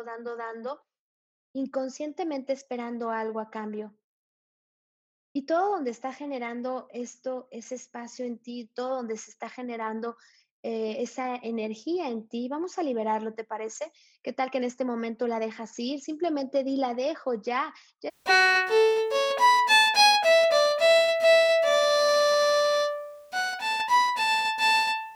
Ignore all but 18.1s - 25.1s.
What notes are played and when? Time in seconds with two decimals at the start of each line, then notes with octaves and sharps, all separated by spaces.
18.27 F#4
18.69 A4
19.12 C#5
19.39 B5
19.68 A5
19.95 G#5
20.24 E5
20.52 D5
20.80 E5
21.22 E5
21.65 D5
23.34 F#5
23.61 A5
23.89 B5
24.17 A5
24.60 A5